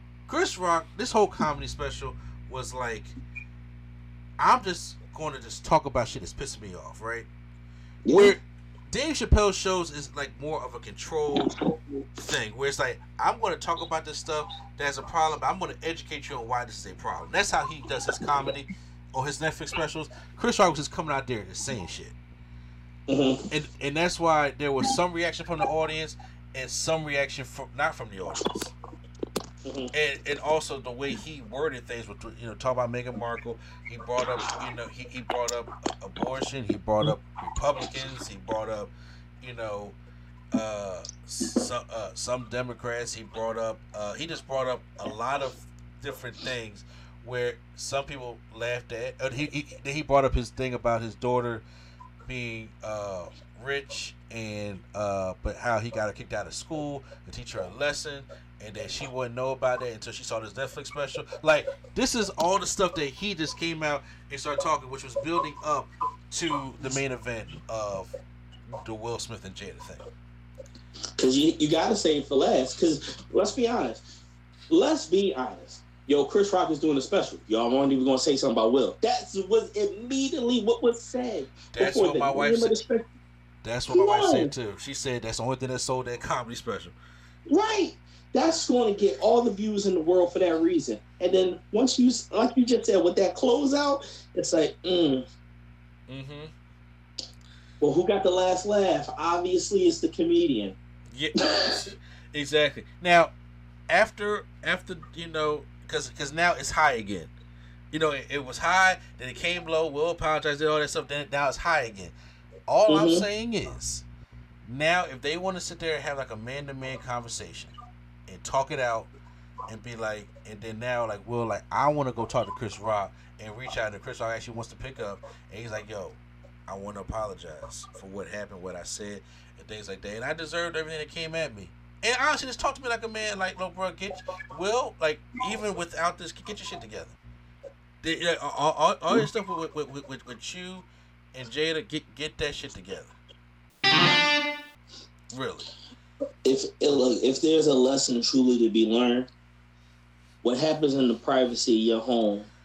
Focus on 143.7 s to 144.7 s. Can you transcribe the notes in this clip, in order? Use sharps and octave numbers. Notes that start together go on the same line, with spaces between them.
G4
D#3
F3
D4